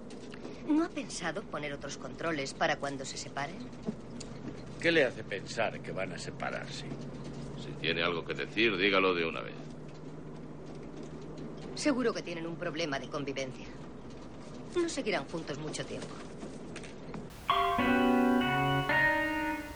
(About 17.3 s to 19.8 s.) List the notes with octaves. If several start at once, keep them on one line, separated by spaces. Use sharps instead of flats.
G4 F5 C6 C#6
B3 C#4 F#4 G4 B4
C#3 F#4 F#5
D4 D#4 A#5